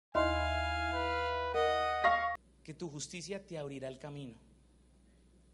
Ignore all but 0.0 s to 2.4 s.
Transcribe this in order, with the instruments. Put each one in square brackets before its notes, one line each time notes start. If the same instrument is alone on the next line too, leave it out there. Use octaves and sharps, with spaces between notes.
[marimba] D#2 D#5 C6 [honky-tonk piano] E4 [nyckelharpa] F5 [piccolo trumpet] G#5
[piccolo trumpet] B4
[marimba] A#4 [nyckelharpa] D#5 [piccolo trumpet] F#5
[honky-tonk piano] F5 C#6 A#6